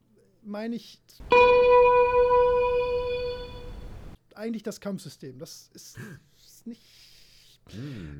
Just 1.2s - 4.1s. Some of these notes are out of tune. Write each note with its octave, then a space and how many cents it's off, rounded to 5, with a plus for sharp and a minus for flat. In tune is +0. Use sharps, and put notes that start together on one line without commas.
B4 -5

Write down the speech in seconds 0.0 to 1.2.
meine ich